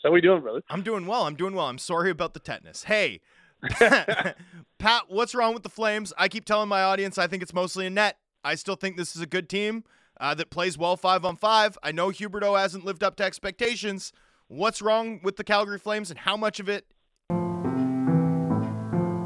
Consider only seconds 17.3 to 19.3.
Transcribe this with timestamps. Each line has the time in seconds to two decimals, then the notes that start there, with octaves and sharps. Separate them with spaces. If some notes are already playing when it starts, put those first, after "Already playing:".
Already playing: A2 F3
17.64 C3
18.07 E3
18.50 A2
18.93 F3